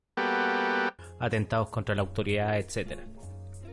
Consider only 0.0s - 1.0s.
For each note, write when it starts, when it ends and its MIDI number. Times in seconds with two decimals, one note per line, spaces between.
0.17 0.89 55
0.17 0.89 58
0.17 0.89 59
0.17 0.89 66
0.17 0.89 67
0.17 0.89 69